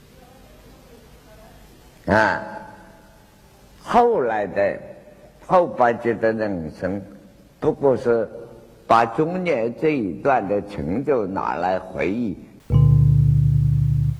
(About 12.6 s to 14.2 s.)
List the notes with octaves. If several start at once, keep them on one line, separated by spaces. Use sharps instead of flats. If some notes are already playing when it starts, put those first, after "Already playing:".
C#2 A#2 D3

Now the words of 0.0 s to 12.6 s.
了啊！后来的后半截的人生，不过是把中年这一段的成就拿来回忆，